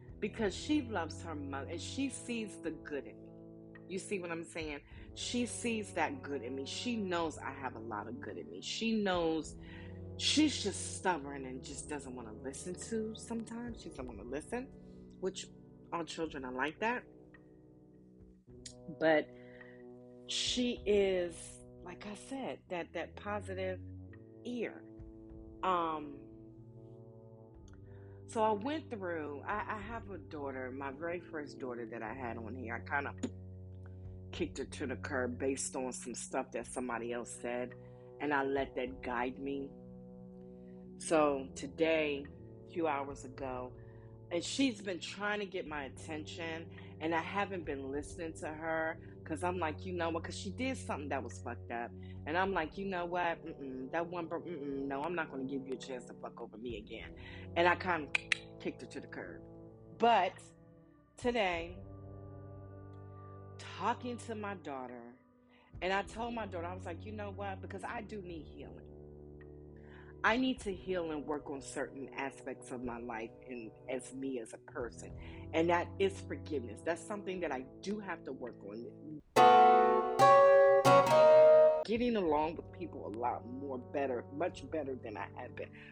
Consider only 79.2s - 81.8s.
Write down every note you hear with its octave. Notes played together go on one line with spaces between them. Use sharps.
A3 B3 F4 F#4
G4 C#5
F#3 B3 C#4 F#4
A#3 D#4